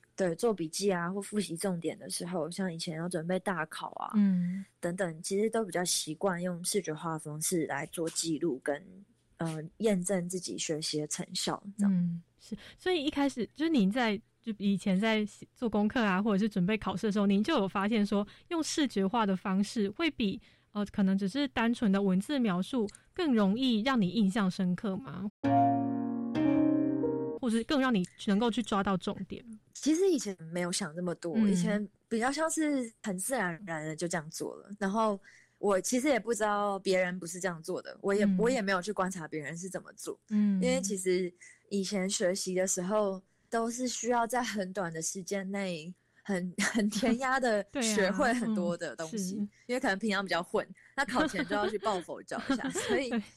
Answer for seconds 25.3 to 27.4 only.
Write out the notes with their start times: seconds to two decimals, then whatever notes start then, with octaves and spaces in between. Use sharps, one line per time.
25.43 A#2 A#3 C#4
26.34 C3 C4 D#4
26.45 C#4
26.54 D#4
27.03 A#4